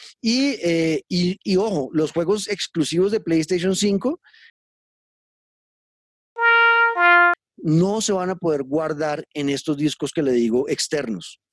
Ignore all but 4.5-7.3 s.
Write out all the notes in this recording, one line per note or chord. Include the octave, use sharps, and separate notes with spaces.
A#4
F4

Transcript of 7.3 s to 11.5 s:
no se van a poder guardar en estos discos que le digo externos.